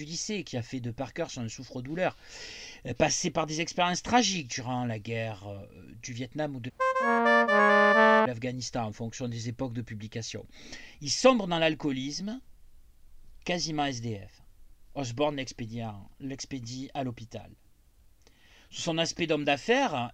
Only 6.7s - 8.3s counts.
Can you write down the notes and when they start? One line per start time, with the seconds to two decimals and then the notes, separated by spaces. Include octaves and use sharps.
6.80 C5
6.95 C5
7.02 A#3 C#5
7.25 D5
7.48 G#3 D5
7.58 C#5
7.68 D5
7.94 A3